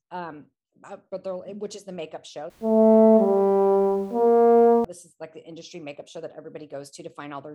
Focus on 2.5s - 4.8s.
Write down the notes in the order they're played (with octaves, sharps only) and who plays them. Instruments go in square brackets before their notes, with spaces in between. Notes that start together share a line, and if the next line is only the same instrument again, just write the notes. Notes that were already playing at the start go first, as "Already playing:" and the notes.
[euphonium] A3
G3
A#3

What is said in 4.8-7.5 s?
This is like the industry makeup show that everybody goes to to find all their